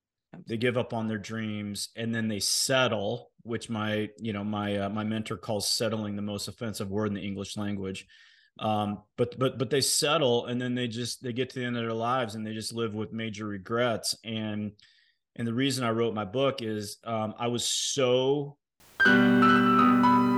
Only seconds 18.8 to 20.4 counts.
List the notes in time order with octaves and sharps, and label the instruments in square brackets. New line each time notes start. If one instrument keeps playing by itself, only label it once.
[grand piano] G6
B2 G3 B3 F#6
E6
F#6
E6
B2 G3 B3 D#6
B5